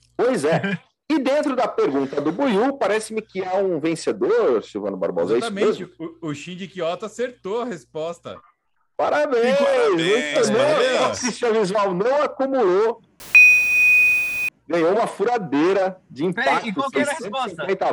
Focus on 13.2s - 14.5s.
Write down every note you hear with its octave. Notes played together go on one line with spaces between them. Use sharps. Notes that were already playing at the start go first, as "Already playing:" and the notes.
D#7